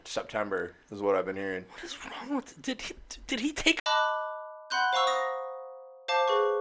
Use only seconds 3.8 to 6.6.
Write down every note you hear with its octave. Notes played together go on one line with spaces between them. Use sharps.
D#5 A5 B5 D6 F#6
F#5 B5 C6 F#6 G6
C5 F5 A#5 C#6 E6
D#6 A#6
C5 F5 A5 D6
G#4 B4 C#6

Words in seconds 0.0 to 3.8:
September is what I've been hearing. What is wrong with? Did he did he take